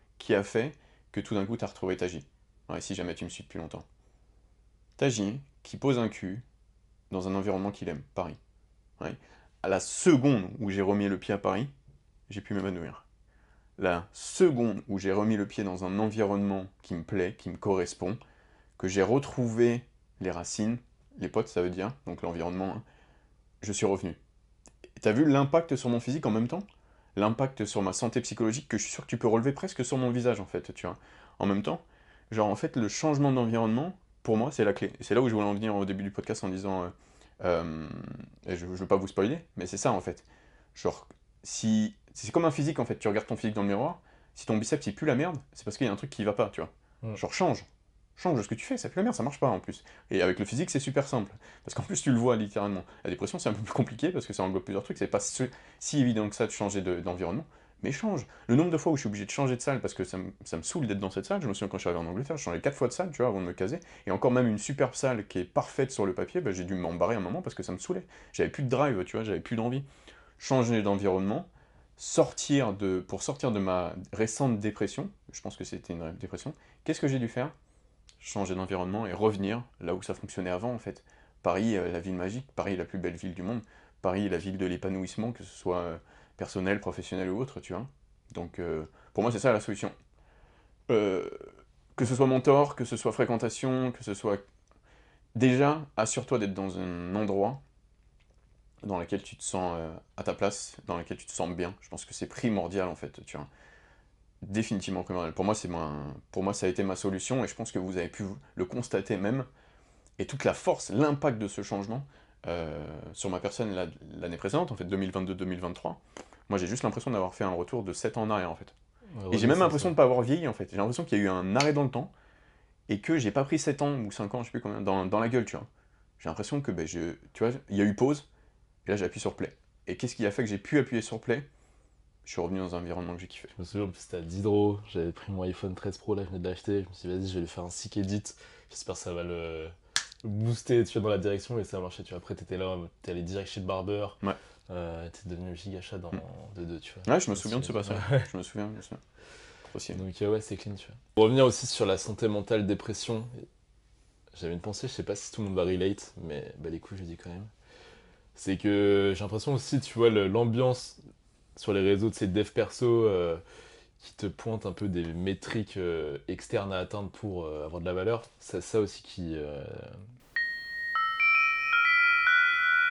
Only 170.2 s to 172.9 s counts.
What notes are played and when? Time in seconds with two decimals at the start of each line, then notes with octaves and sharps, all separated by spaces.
170.36 A#6
170.95 E6
171.20 D7
171.35 D#7
171.73 F6
171.85 B6
172.27 F#6